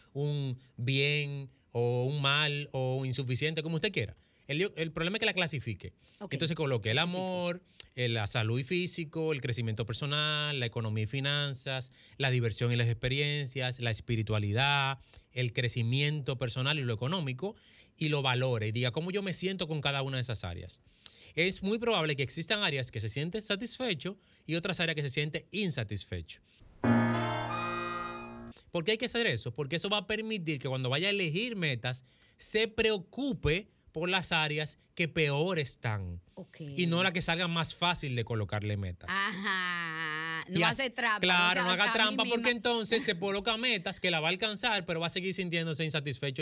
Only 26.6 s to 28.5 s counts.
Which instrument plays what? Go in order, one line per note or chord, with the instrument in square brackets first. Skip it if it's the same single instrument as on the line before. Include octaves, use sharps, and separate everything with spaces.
[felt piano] A#1 [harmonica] F3 B3 D#4
[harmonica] D#4 F4 A4
F3 D#6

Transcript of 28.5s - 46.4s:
¿Por qué hay que hacer eso? Porque eso va a permitir que cuando vaya a elegir metas, se preocupe por las áreas que peor están. Y no la que salga más fácil de colocarle metas. Ajá. No hace trampa. Claro, no haga trampa porque misma. entonces se coloca metas que la va a alcanzar, pero va a seguir sintiéndose insatisfecho